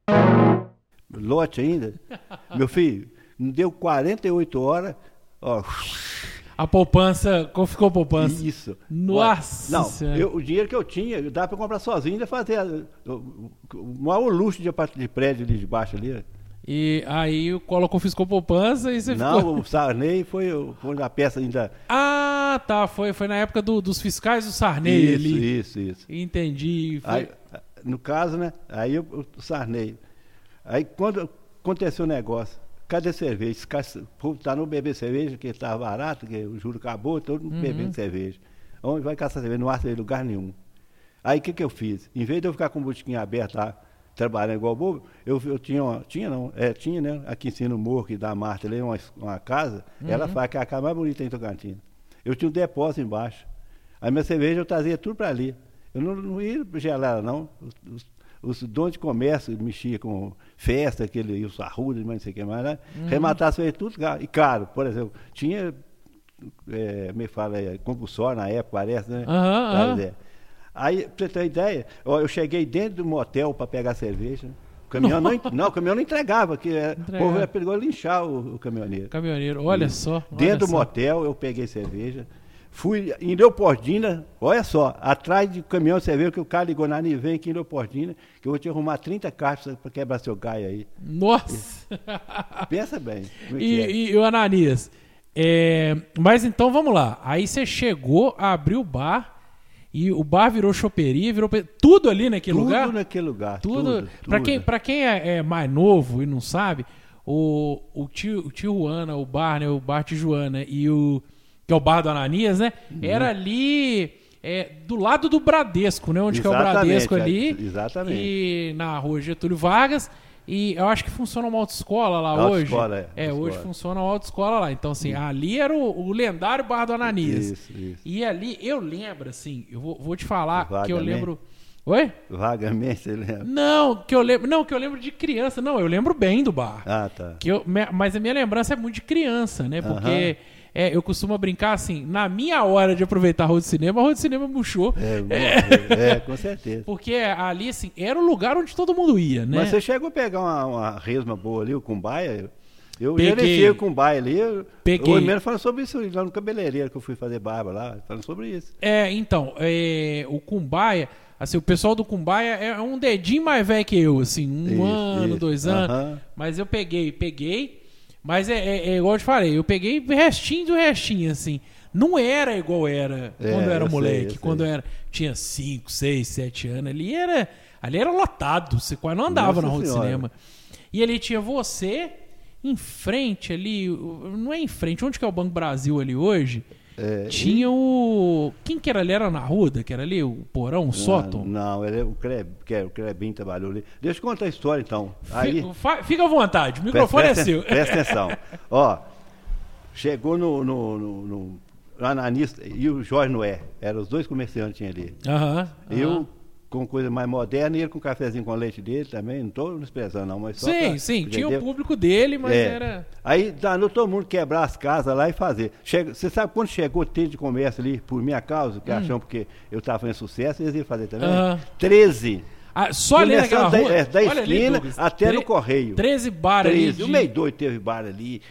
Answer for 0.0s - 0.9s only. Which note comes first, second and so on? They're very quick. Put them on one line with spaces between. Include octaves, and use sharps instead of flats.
G#3 E3 A#2 F#3